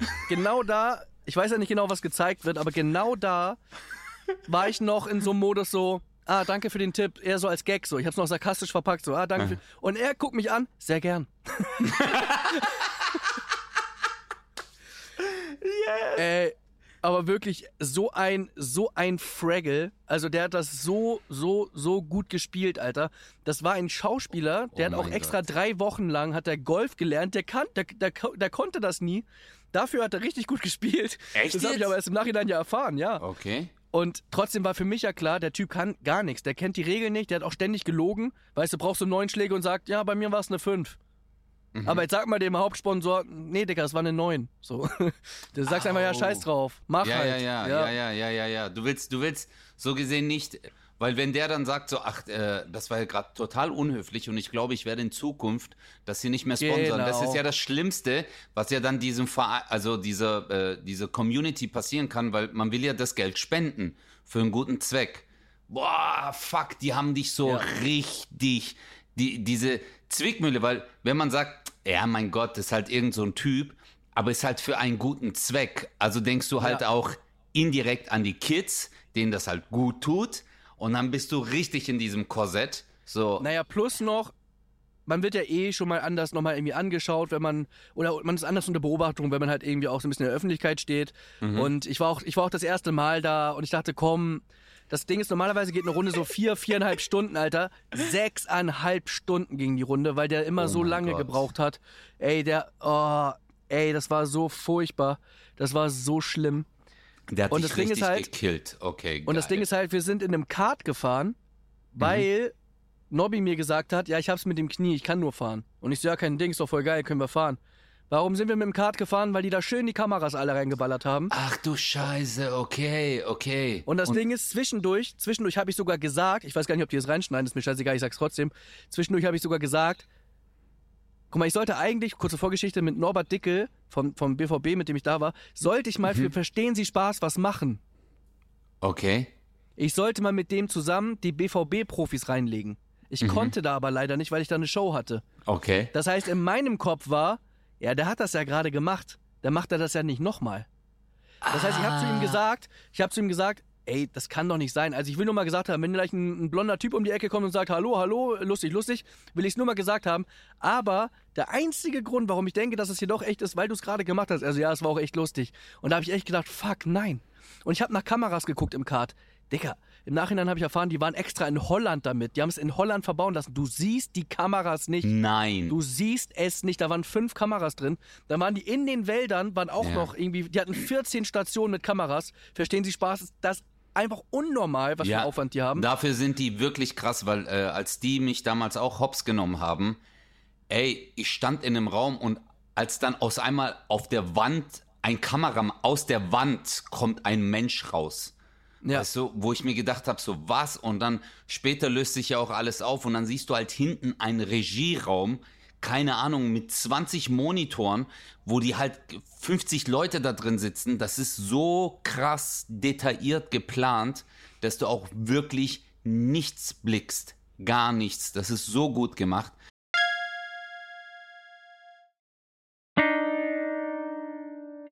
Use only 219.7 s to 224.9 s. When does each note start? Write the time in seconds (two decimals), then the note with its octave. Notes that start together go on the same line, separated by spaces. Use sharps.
219.94 F5 G#6
222.98 D4 D#4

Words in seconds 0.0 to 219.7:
genau da, ich weiß ja nicht genau, was gezeigt wird, aber genau da war ich noch in so einem Modus so, ah, danke für den Tipp, eher so als Gag so. Ich hab's noch sarkastisch verpackt, so, ah, danke für, und er guckt mich an, sehr gern. Ey, aber wirklich so ein, so ein Fraggle. Also der hat das so, so, so gut gespielt, Alter. Das war ein Schauspieler, der Oh hat auch extra Gott. drei Wochen lang hat er Golf gelernt. Der kann, der, der, der konnte das nie. Dafür hat er richtig gut gespielt. Echt Das habe ich aber erst im Nachhinein ja erfahren, ja. Okay. Und trotzdem war für mich ja klar, der Typ kann gar nichts. Der kennt die Regeln nicht, der hat auch ständig gelogen. Weißt du, brauchst du neun Schläge und sagt, ja, bei mir war es eine fünf. Mhm. Aber jetzt sag mal dem Hauptsponsor, nee, Digga, es war eine neun. So. Du sagst einfach, ja, scheiß drauf. Mach Ja, halt. ja, ja, ja, ja, ja, ja, ja. Du willst, du willst so gesehen nicht, weil wenn der dann sagt so, ach, äh, das war ja gerade total unhöflich und ich glaube, ich werde in Zukunft das hier nicht mehr sponsern. Das Genau. ist ja das Schlimmste, was ja dann diesem Verein, also dieser, äh, diese Community passieren kann, weil man will ja das Geld spenden für einen guten Zweck. Boah, fuck, die haben dich so Ja. richtig, die, diese Zwickmühle, weil wenn man sagt, ja, mein Gott, das ist halt irgend so ein Typ, aber ist halt für einen guten Zweck. Also denkst du halt Ja. auch indirekt an die Kids, denen das halt gut tut. Und dann bist du richtig in diesem Korsett. So, Naja, plus noch, man wird ja eh schon mal anders nochmal irgendwie angeschaut, wenn man, oder man ist anders unter Beobachtung, wenn man halt irgendwie auch so ein bisschen in der Öffentlichkeit steht. Und ich war auch, ich war auch das erste Mal da und ich dachte, komm, das Ding ist, normalerweise geht eine Runde so vier, viereinhalb Stunden, Alter. Sechseinhalb Stunden ging die Runde, weil der immer Oh so lange Gott. gebraucht hat. Ey, der, oh, ey, das war so furchtbar. Das war so schlimm. der hat und dich das Ding ist halt- gekillt. Okay, Und das geil. Ding ist halt, wir sind in einem Kart gefahren, weil Nobby mir gesagt hat, ja, ich hab's mit dem Knie, ich kann nur fahren. Und ich so, ja, kein Ding, ist doch voll geil, können wir fahren. Warum sind wir mit dem Kart gefahren? Weil die da schön die Kameras alle reingeballert haben. Ach du Scheiße, okay, okay. Und das Ding ist, zwischendurch, zwischendurch habe ich sogar gesagt, ich weiß gar nicht, ob die das reinschneiden, ist mir scheißegal, ich sag's trotzdem. Zwischendurch habe ich sogar gesagt, guck mal, ich sollte eigentlich, kurze Vorgeschichte mit Norbert Dickel vom, vom BVB, mit dem ich da war, sollte ich mal für Verstehen Sie Spaß was machen. Okay. Ich sollte mal mit dem zusammen die BVB-Profis reinlegen. Ich konnte da aber leider nicht, weil ich da eine Show hatte. Okay. Das heißt, in meinem Kopf war, ja, der hat das ja gerade gemacht. Dann macht er das ja nicht nochmal. Das heißt, ich habe zu ihm gesagt, ich habe zu ihm gesagt, ey, das kann doch nicht sein. Also ich will nur mal gesagt haben, wenn gleich ein, ein blonder Typ um die Ecke kommt und sagt, hallo, hallo, lustig, lustig, will ich es nur mal gesagt haben. Aber der einzige Grund, warum ich denke, dass es hier doch echt ist, weil du es gerade gemacht hast. Also ja, es war auch echt lustig. Und da habe ich echt gedacht, fuck, nein. Und ich habe nach Kameras geguckt im Kart. Dicker, im Nachhinein habe ich erfahren, die waren extra in Holland damit. Die haben es in Holland verbauen lassen. Du siehst die Kameras nicht. Nein. Du siehst es nicht. Da waren fünf Kameras drin. Da waren die in den Wäldern, waren auch Ja. noch irgendwie, die hatten 14 Stationen mit Kameras. Verstehen Sie Spaß? Ist das einfach unnormal, was für einen Aufwand die haben. Dafür sind die wirklich krass, weil äh, als die mich damals auch hops genommen haben, ey, ich stand in einem Raum und als dann aus einmal auf der Wand ein Kameramann, aus der Wand kommt ein Mensch raus. Ja. Weißt du, wo ich mir gedacht habe, so was? Und dann später löst sich ja auch alles auf und dann siehst du halt hinten einen Regieraum, keine Ahnung, mit 20 Monitoren, wo die halt 50 Leute da drin sitzen. Das ist so krass detailliert geplant, dass du auch wirklich nichts blickst. Gar nichts. Das ist so gut gemacht.